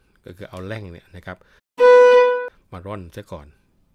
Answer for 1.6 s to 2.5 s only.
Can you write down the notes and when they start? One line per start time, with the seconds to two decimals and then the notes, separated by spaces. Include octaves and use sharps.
1.79 B4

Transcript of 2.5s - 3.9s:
มาร่อนซะก่อน